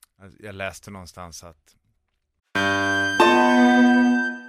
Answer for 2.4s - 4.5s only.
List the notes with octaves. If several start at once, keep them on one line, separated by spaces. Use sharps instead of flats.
G2 G6
B3 F4 D#5 A5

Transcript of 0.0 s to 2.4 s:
Alltså, jag läste någonstans att